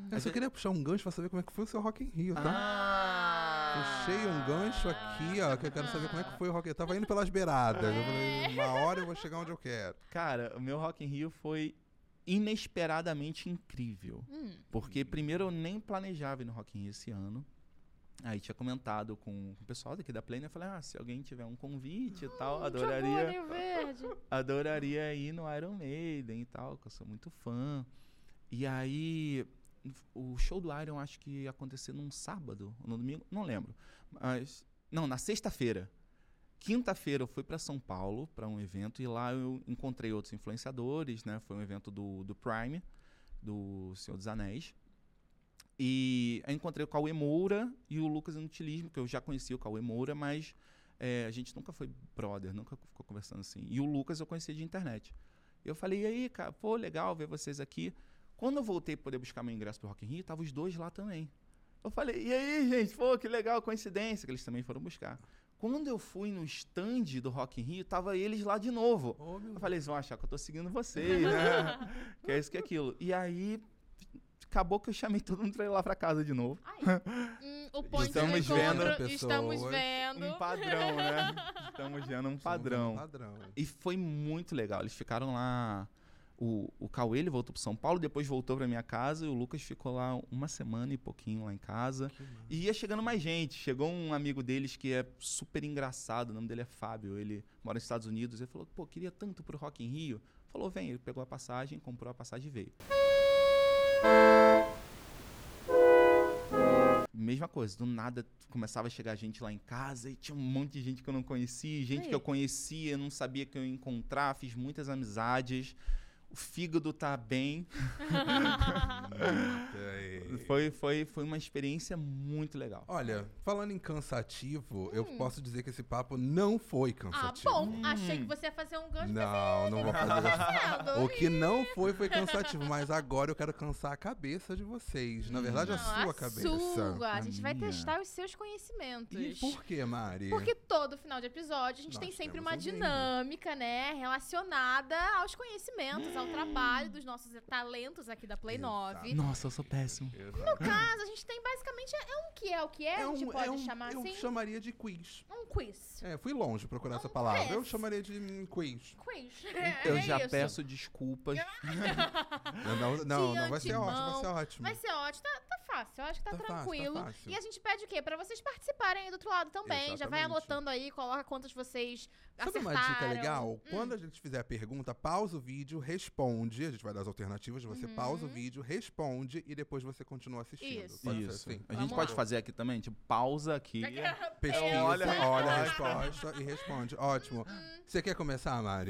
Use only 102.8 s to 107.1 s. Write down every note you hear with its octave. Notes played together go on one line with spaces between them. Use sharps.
C#5
A3 E4 C5
D#4 F4 G#4 B4
B2 E3 G#3 C4 G4 G#4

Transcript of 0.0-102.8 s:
Eu só queria puxar um gancho pra saber como é que foi o seu Rock in Rio, tá? Ah! Puxei um gancho aqui, ó, que eu quero saber como é que foi o Rock in Rio. Eu tava indo pelas beiradas. Eu falei, uma hora eu vou chegar onde eu quero. Cara, o meu Rock in Rio foi inesperadamente incrível. Hum. Porque primeiro eu nem planejava ir no Rock in Rio esse ano. Aí tinha comentado com o pessoal daqui da Play, né? Eu falei, ah, se alguém tiver um convite e tal, Jogou adoraria, adoraria ir no Iron Maiden e tal, que eu sou muito fã. E aí, o show do Iron acho que ia acontecer num sábado, ou no domingo, não lembro. Mas, não, na sexta-feira. Quinta-feira eu fui para São Paulo para um evento e lá eu encontrei outros influenciadores, né? Foi um evento do, do Prime, do Senhor dos Anéis. E aí encontrei o Cauê Moura e o Lucas Inutilismo, que eu já conhecia o Cauê Moura, mas é, a gente nunca foi brother, nunca ficou conversando assim. E o Lucas eu conhecia de internet. Eu falei, e aí, cara, pô, legal ver vocês aqui. Quando eu voltei para poder buscar meu ingresso pro Rock in Rio, tava os dois lá também. Eu falei, e aí, gente, pô, que legal, coincidência, que eles também foram buscar. Quando eu fui no stand do Rock in Rio, tava eles lá de novo. Meu Eu falei, eles vão achar que eu tô seguindo vocês, né? que é isso que é aquilo. E aí, acabou que eu chamei todo mundo pra ir lá pra casa de novo. Hum, o ponto Estamos de encontro, vendo pessoas. estamos vendo. Um padrão, né? Estamos vendo um padrão. Padrão. E foi muito legal. Eles ficaram lá. O, o Cauê ele voltou para São Paulo, depois voltou para minha casa e o Lucas ficou lá uma semana e pouquinho lá em casa. E ia chegando mais gente. Chegou um amigo deles que é super engraçado, o nome dele é Fábio. Ele mora nos Estados Unidos. Ele falou: pô, queria tanto pro Rock in Rio. Falou: vem. Ele pegou a passagem, comprou a passagem e veio.